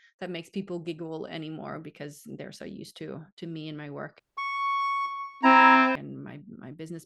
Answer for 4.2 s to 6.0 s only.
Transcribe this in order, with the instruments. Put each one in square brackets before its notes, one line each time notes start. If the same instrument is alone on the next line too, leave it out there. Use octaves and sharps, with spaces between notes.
[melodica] C#6
[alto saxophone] C4 [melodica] E4 A#5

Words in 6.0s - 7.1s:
and my my business.